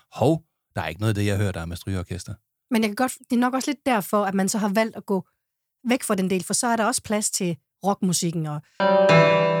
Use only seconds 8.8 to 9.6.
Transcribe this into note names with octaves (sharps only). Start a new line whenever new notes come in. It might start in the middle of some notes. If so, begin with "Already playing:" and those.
Already playing: F#3 G3
E3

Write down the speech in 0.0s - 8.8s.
Hov, der er ikke noget af det, jeg hører, der er med strygeorkester. Men jeg kan godt, det er nok også lidt derfor, at man så har valgt at gå væk fra den del, for så er der også plads til rockmusikken, og